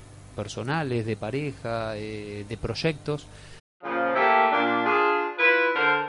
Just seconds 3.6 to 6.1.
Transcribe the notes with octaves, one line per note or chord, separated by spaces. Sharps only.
A#2 C#3 F3
A3 A#3 E4 G4 A4
A#2 D4
D4 F4 G#4
E4 F4 B4
D3 A4 A#4 C5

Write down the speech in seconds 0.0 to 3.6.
personales, de pareja, eh, de proyectos,